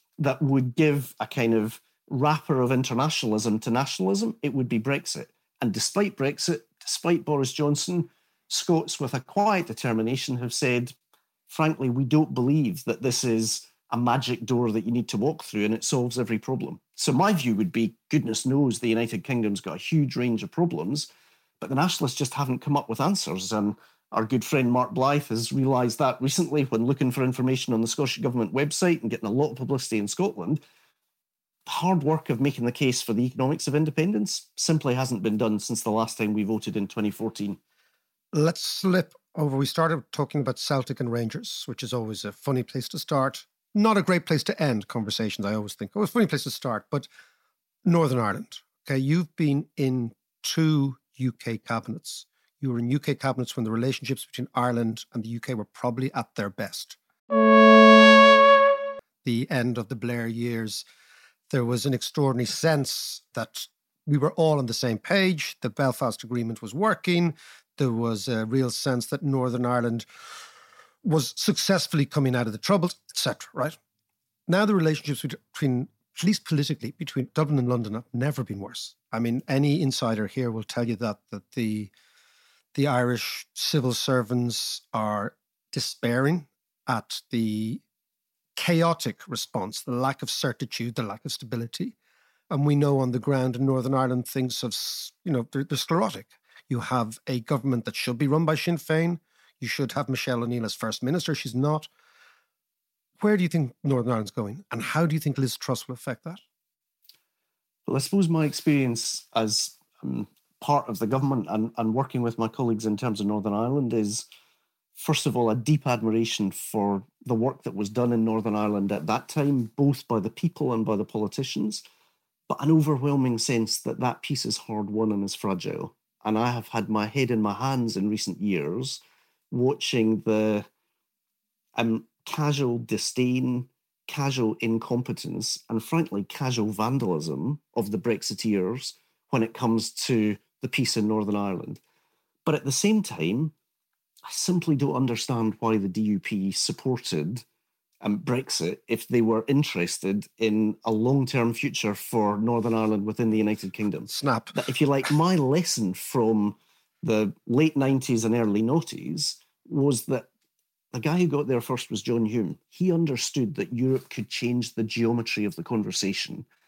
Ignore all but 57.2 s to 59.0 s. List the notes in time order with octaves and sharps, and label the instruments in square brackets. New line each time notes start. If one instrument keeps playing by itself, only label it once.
[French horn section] A3 [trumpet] C#5